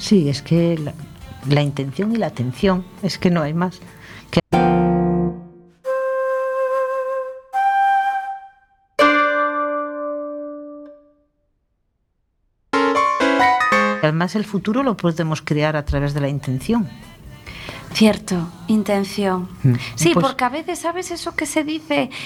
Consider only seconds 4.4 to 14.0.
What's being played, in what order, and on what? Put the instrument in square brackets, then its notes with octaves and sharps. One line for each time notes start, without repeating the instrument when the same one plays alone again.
[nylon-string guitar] D2 F3 A#3 B3 F5 G5
[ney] C5
G5
[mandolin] D4 C5 D5
[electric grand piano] C#4 A4 A#4 C6
D5 C6 C#6
C#4 E4 B4 C5
F#5 B5 A#6 B6 C#7
D#6 A6 A#6
G#3 C5 C#6 A6 C#7